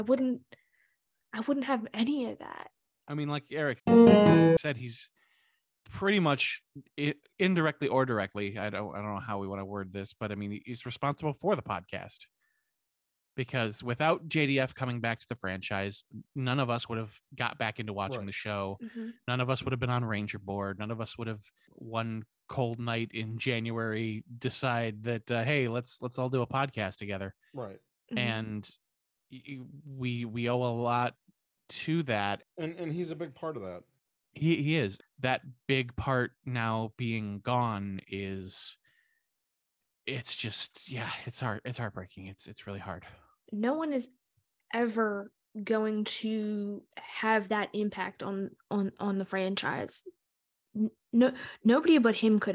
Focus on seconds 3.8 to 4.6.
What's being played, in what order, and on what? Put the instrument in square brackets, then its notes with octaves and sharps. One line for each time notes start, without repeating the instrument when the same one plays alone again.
[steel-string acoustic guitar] A#3
G#3
E3